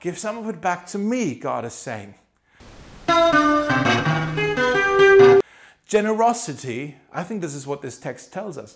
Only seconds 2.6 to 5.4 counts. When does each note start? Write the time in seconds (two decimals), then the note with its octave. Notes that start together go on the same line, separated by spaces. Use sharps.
3.08 E4
3.32 D4
3.70 B2
3.85 A2
4.05 D#3
4.37 G#4
4.57 B3
4.74 G4
4.99 G4
5.19 A#2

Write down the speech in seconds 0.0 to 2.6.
Give some of it back to me, God is saying.